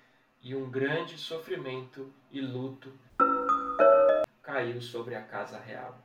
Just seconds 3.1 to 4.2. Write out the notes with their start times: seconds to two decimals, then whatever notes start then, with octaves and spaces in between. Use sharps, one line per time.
3.20 C#4 E4 B4 E6
3.49 D#6
3.79 D#4 A#4 C#5 E5
4.09 D#5